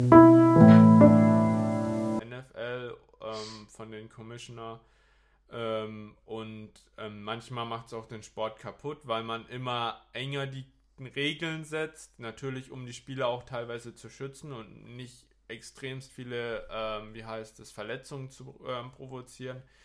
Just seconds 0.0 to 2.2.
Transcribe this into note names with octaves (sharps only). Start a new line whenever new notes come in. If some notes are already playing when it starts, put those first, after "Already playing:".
Already playing: B2
E4
A2 E3
D4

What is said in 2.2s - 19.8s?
NFL, ähm, von den Commissioner. Ähm, und ähm, manchmal macht es auch den Sport kaputt, weil man immer enger die Regeln setzt, natürlich um die Spieler auch teilweise zu schützen und nicht extremst viele, ähm, wie heißt es, Verletzungen zu ähm, provozieren.